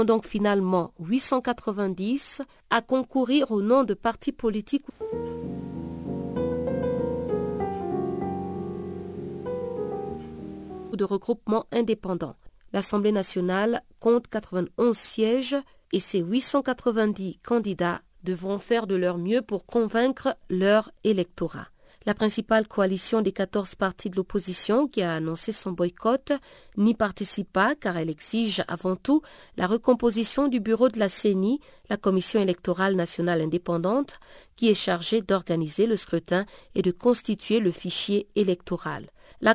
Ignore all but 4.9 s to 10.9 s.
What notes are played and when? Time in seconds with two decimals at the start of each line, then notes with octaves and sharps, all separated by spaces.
5.01 A4
5.12 E2 A#4
5.43 C#3 F#3 A#3
5.74 E2
6.05 C#3 F#3 A#3
6.36 E2 B4
6.52 B4
6.67 C#3 F#3 A#3 C5
6.83 B4
6.98 E2 A#4
7.29 C#3 F#3 A#3 G#4
7.60 F#2 G4
7.80 F4
7.91 C#3 F3 G#3 F#4
8.21 F#2 G4
8.53 C#3 F3 G#3
8.83 F#2
9.15 C#3 F3 G#3
9.46 F#2 B4
9.61 A#4
9.76 C#3 F3 G#3 G#4
9.92 G4
10.08 D#2
10.38 D#3 G3 A#3
10.69 F#4